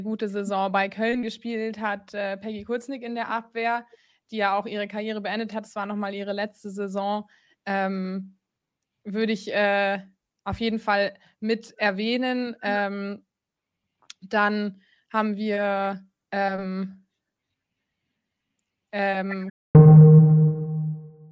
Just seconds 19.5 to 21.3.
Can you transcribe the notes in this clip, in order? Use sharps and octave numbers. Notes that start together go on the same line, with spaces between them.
D#3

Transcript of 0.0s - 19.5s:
gute Saison bei Köln gespielt hat äh, Peggy Kurznick in der Abwehr, die ja auch ihre Karriere beendet hat. Es war nochmal ihre letzte Saison. Ähm, würde ich äh, auf jeden Fall mit erwähnen. Ähm, dann haben wir ähm, ähm,